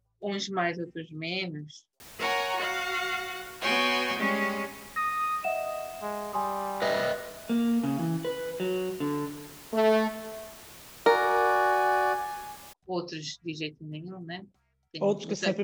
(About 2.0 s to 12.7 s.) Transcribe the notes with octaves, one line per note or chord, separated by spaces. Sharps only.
A#4 C#5 F#5 G#5 A#5
F#4 F5 F#5
B3 F#4 C#5 G5 G#5 C6
G3 G#3 C#4
D#6 A#6
D#5 E5 F#5 E7
G#3
G3 G#5 C6 D#6
B4 D#5 E5
A#3
C#3
E3
B4
F#3
D3
A3
F#4 A#4 D5 G#5